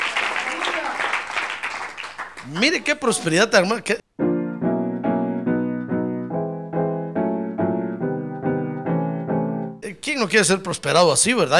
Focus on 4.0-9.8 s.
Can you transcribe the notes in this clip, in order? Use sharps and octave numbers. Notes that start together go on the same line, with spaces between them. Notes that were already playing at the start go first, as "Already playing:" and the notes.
D3 F3 A#3 D4 F4
B2 F#3 A#3 C#4 E4
B2 F#3 A#3 C#4 E4
B2 F#3 B3 D#4
B2 F#3 B3 D#4
E3 G#3 C4 E4
E3 G#3 C4 E4
A#2 F#3 A3 C#4 E4
A#2 F#3 A3 C#4 E4
C3 D#3 G3 B3
C3 D#3 G3 B3
C3 E3 A3 C#4
C3 E3 A3 C#4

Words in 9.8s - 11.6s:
¿Quién no quiere ser prosperado así, verdad?